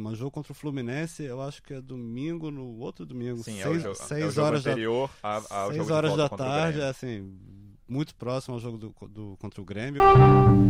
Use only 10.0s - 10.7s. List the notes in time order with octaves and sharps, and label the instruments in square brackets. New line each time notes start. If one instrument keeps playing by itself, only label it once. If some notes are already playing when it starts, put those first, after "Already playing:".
Already playing: [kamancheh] G4
[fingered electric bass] C3 G3 D4
A#2 G3 D4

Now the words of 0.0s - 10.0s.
Mas jogo contra o Fluminense, eu acho que é domingo, no outro domingo. Sim, seis, é o, jogo, seis é o jogo horas anterior da, ao seis jogo horas da tarde, é assim, muito próximo ao jogo do, do, contra o Grêmio.